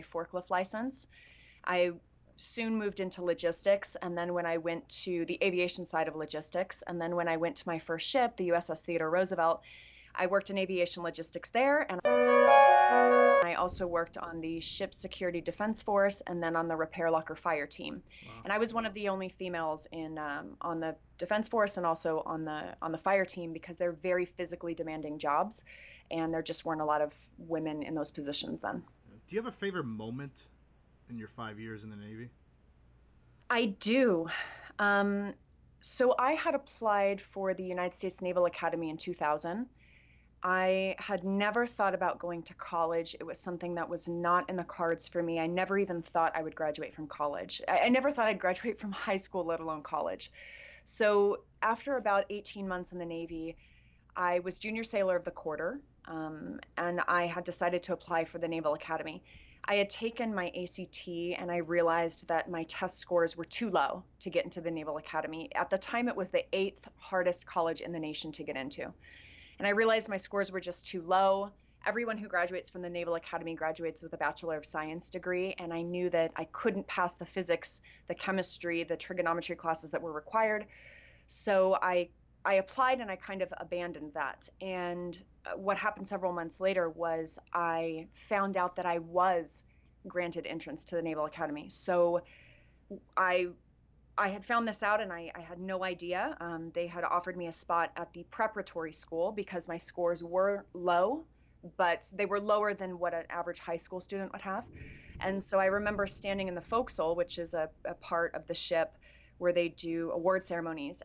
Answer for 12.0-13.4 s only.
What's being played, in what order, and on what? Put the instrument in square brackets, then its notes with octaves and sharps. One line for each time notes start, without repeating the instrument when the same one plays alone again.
[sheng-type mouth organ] B3 [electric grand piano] D5
[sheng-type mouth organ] C#5
[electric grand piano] F5 [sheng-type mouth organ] G#5
[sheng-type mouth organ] F#4
B3
C#5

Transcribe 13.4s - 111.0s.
I also worked on the ship security defense force and then on the repair locker fire team. And I was one of the only females in um, on the defense force and also on the on the fire team because they're very physically demanding jobs and there just weren't a lot of women in those positions then. Do you have a favorite moment in your five years in the Navy? I do. Um, so I had applied for the United States Naval Academy in 2000. I had never thought about going to college. It was something that was not in the cards for me. I never even thought I would graduate from college. I, I never thought I'd graduate from high school, let alone college. So after about 18 months in the Navy, I was junior sailor of the quarter, um, and I had decided to apply for the Naval Academy. I had taken my ACT and I realized that my test scores were too low to get into the Naval Academy. At the time, it was the eighth hardest college in the nation to get into. And I realized my scores were just too low. Everyone who graduates from the Naval Academy graduates with a Bachelor of Science degree, and I knew that I couldn't pass the physics, the chemistry, the trigonometry classes that were required. So I I applied and I kind of abandoned that. And what happened several months later was I found out that I was granted entrance to the Naval Academy. So I I had found this out and I, I had no idea. Um, they had offered me a spot at the preparatory school because my scores were low, but they were lower than what an average high school student would have. And so I remember standing in the forecastle, which is a, a part of the ship where they do award ceremonies.